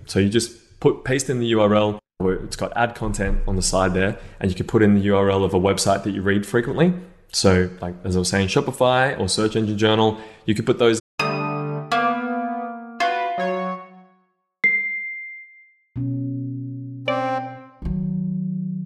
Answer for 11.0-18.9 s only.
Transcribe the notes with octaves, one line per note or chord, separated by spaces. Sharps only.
D3 G3 A3 D#6
A#3 B3
F4 F#4 B4
F#3 C#5
C7
B2 C#4
C4 C#4 D5
D#3 F#3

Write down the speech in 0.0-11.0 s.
So you just put paste in the URL it's got add content on the side there, and you can put in the URL of a website that you read frequently. So, like as I was saying, Shopify or Search Engine Journal, you could put those